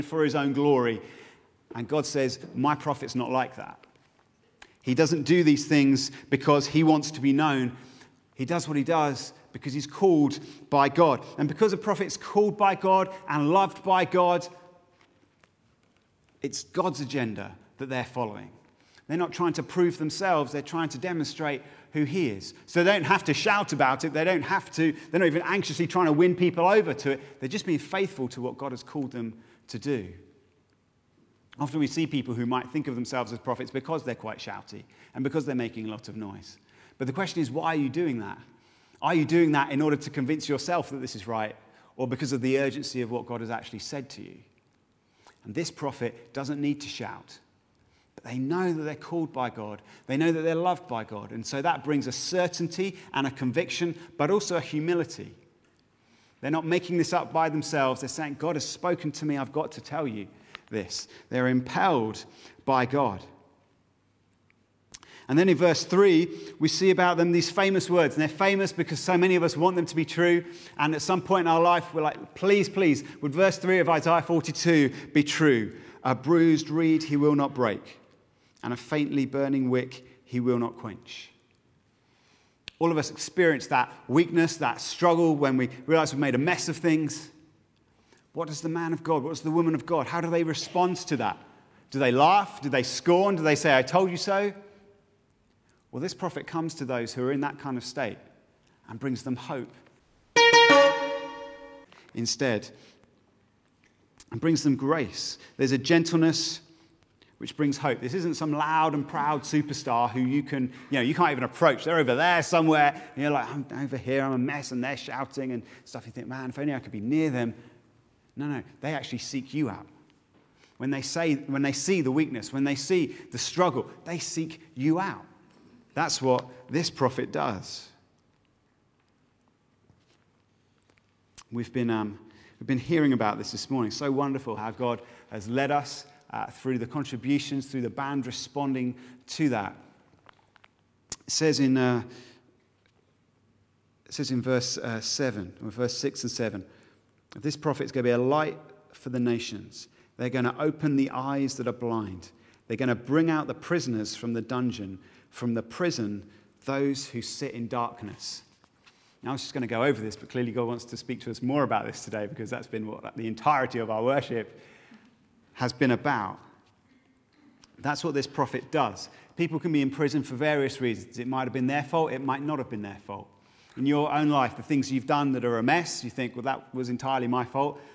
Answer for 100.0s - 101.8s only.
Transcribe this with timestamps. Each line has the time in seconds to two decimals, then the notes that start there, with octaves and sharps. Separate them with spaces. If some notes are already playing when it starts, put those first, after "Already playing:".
100.36 A#4
100.53 A#4
100.69 C#4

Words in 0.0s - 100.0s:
and for his own glory. And God says, My prophet's not like that. He doesn't do these things because he wants to be known. He does what he does because he's called by God. And because a prophet's called by God and loved by God, It's God's agenda that they're following. They're not trying to prove themselves, they're trying to demonstrate who He is. So they don't have to shout about it, they don't have to, they're not even anxiously trying to win people over to it. They're just being faithful to what God has called them to do. Often we see people who might think of themselves as prophets because they're quite shouty and because they're making a lot of noise. But the question is, why are you doing that? Are you doing that in order to convince yourself that this is right or because of the urgency of what God has actually said to you? And this prophet doesn't need to shout. But they know that they're called by God. They know that they're loved by God. And so that brings a certainty and a conviction, but also a humility. They're not making this up by themselves. They're saying, God has spoken to me. I've got to tell you this. They're impelled by God. And then in verse 3, we see about them these famous words. And they're famous because so many of us want them to be true. And at some point in our life, we're like, please, please, would verse 3 of Isaiah 42 be true? A bruised reed he will not break, and a faintly burning wick he will not quench. All of us experience that weakness, that struggle when we realize we've made a mess of things. What does the man of God, what does the woman of God, how do they respond to that? Do they laugh? Do they scorn? Do they say, I told you so? Well, this prophet comes to those who are in that kind of state and brings them hope